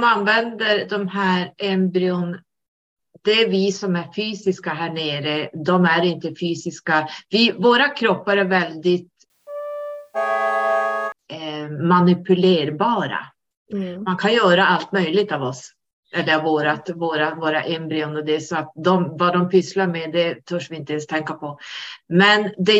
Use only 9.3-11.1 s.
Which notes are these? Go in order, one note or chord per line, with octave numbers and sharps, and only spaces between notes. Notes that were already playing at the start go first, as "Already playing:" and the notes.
D5
A3 G#4 C#5 E5 G5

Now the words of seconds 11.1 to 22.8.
eh, manipulerbara. Mm. Man kan göra allt möjligt av oss. Eller vårat, våra, våra embryon och det så att de, vad de pysslar med det törs vi inte ens tänka på. Men det